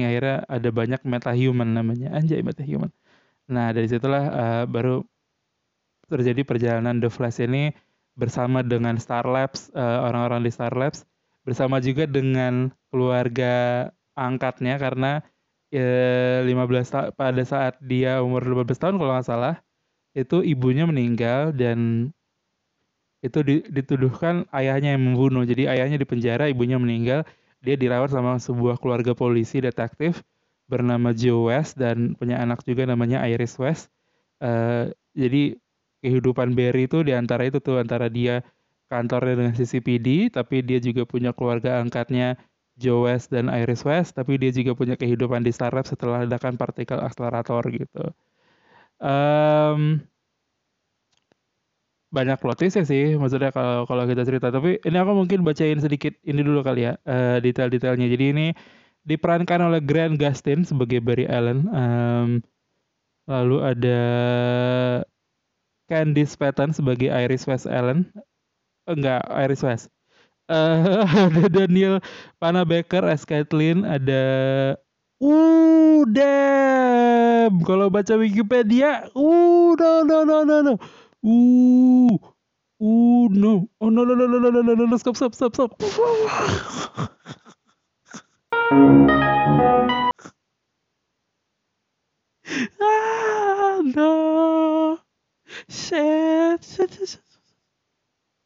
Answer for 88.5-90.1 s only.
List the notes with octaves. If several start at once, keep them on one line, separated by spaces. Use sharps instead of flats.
A#4
C#3
C#2
D#5
G#5
D2
B3
B5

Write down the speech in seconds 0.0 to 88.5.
Akhirnya ada banyak metahuman namanya. Anjay metahuman. Nah dari situlah uh, baru terjadi perjalanan The Flash ini bersama dengan Star Labs uh, orang-orang di Star Labs bersama juga dengan keluarga angkatnya karena uh, 15 ta pada saat dia umur 15 tahun kalau nggak salah itu ibunya meninggal dan itu dituduhkan ayahnya yang membunuh jadi ayahnya dipenjara ibunya meninggal dia dirawat sama sebuah keluarga polisi detektif bernama Joe West dan punya anak juga namanya Iris West. Uh, jadi kehidupan Barry itu di antara itu tuh antara dia kantornya dengan CCPD, tapi dia juga punya keluarga angkatnya Joe West dan Iris West, tapi dia juga punya kehidupan di startup setelah ledakan partikel akselerator gitu. Um, banyak plot twist sih maksudnya kalau kalau kita cerita. Tapi ini aku mungkin bacain sedikit ini dulu kali ya uh, detail-detailnya. Jadi ini diperankan oleh Grant Gustin sebagai Barry Allen. Um, lalu ada Candice Patton sebagai Iris West Allen. Enggak Iris West uh, ada Daniel Panabaker as Kathleen ada uh damn kalau baca Wikipedia uh no no no no no Ooh. Ooh, no. Oh, no, no, no, no, no, no, no, no, stop, stop, stop, stop.